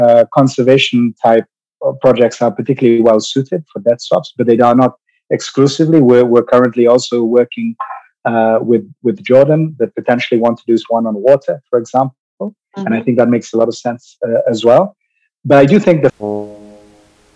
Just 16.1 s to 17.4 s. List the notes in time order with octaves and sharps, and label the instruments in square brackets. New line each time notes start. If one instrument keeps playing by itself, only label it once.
[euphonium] G#2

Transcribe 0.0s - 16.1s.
uh, conservation type projects are particularly well suited for debt swaps, but they are not exclusively. We're, we're currently also working uh, with, with Jordan that potentially want to do one on water, for example. Mm-hmm. And I mm-hmm. think that makes a lot of sense uh, as well. But I do think the